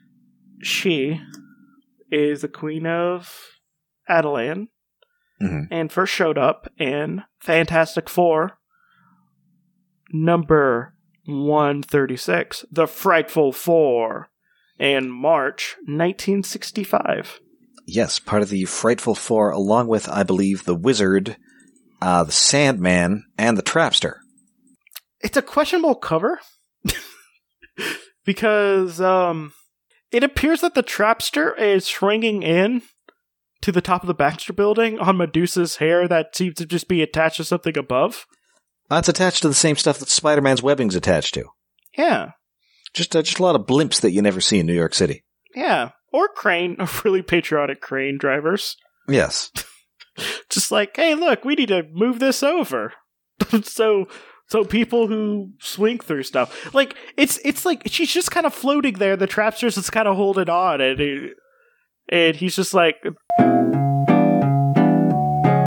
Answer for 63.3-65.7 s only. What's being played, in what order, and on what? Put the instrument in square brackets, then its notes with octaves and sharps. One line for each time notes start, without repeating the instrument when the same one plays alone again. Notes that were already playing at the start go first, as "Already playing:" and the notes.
Already playing: [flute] F5
[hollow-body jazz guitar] B2 G#3 C4 E4
[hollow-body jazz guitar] C#3 [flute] F5
[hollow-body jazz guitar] E3 G3 B3 D4
C#3
E3 G3 B3 D4
[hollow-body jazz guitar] D2 [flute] F#5
[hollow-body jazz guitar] C#3 F3 G#3 C#4